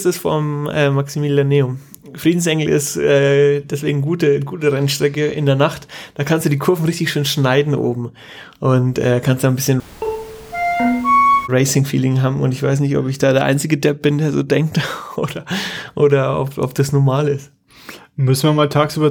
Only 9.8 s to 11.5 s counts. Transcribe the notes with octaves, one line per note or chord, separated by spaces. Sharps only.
A4
F5
B3 A#5
C#6